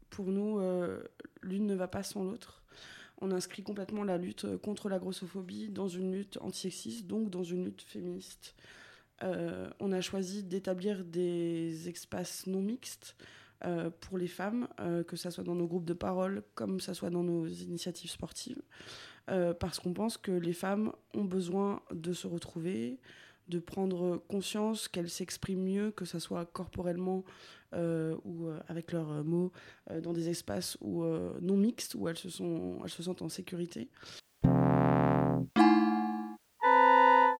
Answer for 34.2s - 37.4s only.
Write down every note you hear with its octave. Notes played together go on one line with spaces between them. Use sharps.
D2 C3 F3 C4
A3 D#4 E4 F#5 G#5
C4 B4 A5 A#5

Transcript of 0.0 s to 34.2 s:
Pour nous, euh, l'une ne va pas sans l'autre. On inscrit complètement la lutte contre la grossophobie dans une lutte antisexiste, donc dans une lutte féministe. Euh, on a choisi d'établir des espaces non mixtes euh, pour les femmes, euh, que ce soit dans nos groupes de parole comme ça soit dans nos initiatives sportives, euh, parce qu'on pense que les femmes ont besoin de se retrouver, de prendre conscience qu'elles s'expriment mieux, que ce soit corporellement ou avec leurs mots, dans des espaces où, non mixtes, où elles se, sont, elles se sentent en sécurité.